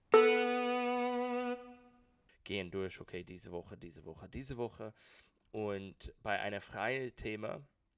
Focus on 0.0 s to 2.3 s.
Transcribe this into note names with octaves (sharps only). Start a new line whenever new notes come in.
B3 A4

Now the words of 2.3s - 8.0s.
gehen durch, okay, diese Woche, diese Woche, diese Woche. Und bei einer freien Thema,